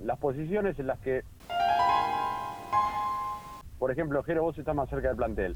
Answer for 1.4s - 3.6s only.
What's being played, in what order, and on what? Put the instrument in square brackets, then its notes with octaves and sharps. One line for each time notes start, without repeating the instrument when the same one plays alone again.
[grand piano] F5
G5
G#5
B5
G#5 C6
G#5 C6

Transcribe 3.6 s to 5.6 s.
por ejemplo, Jero, vos estás más cerca del plantel.